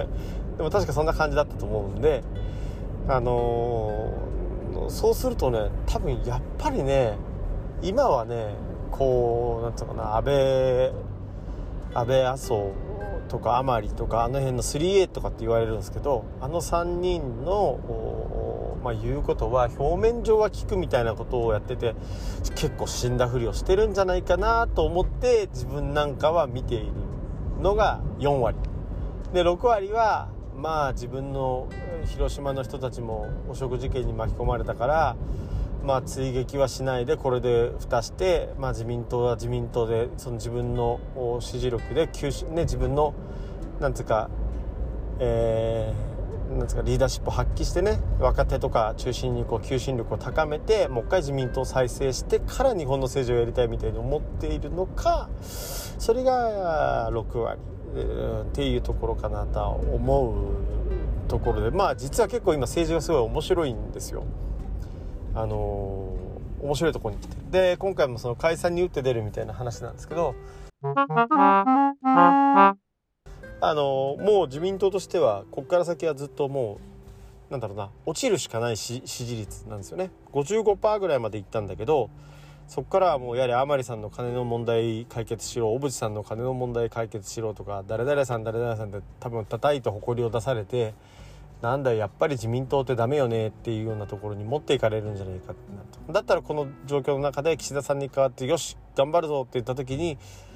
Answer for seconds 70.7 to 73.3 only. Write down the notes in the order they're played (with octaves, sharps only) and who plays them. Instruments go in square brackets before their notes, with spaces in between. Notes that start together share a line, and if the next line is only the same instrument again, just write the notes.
[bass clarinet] C#3
[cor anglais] C#4
[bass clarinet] D#3
[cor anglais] A#3
[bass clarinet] D#4
[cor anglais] G3 [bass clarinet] C#4
[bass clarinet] C4
C#4
C4
[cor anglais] F3 [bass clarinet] C#4
[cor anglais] G3